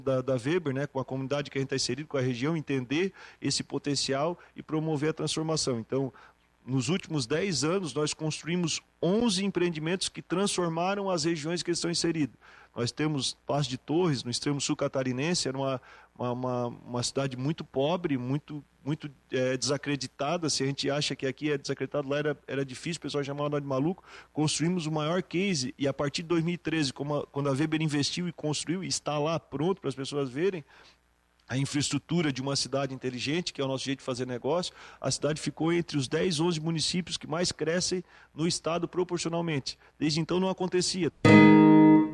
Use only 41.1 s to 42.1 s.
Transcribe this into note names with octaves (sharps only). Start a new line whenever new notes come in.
D#3 G#3